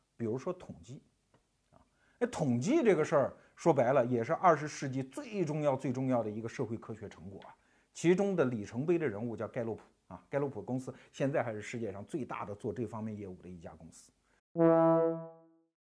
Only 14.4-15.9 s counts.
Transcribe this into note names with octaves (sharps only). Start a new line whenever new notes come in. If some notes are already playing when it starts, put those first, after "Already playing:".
E3